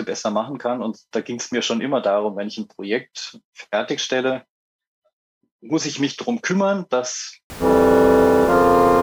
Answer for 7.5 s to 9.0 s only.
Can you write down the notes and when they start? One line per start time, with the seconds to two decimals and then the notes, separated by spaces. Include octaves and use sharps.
7.59 F2 E3 G3
8.47 F2 C#3 F3 A#3 F4